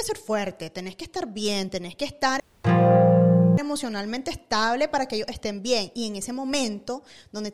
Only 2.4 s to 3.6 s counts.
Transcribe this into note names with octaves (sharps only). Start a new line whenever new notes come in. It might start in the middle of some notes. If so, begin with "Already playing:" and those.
A#2 F3 G3